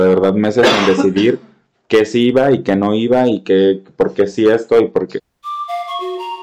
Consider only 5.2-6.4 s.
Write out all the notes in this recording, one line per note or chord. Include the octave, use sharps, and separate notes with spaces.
D6
F5
C#6
F#4
A#5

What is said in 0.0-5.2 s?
de verdad meses en decidir qué sí iba y qué no iba y qué, por qué sí esto y por qué,